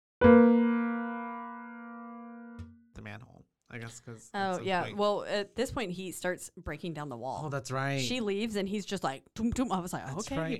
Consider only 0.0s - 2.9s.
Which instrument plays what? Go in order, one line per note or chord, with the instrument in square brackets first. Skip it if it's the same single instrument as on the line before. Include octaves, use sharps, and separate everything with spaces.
[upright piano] A#3 B4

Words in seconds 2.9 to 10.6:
the manhole. I guess because. Oh yeah. Well, at this point, he starts breaking down the wall. oh, that's right. She leaves and he's just like, doom, doom. I was like, That's okay, you're right.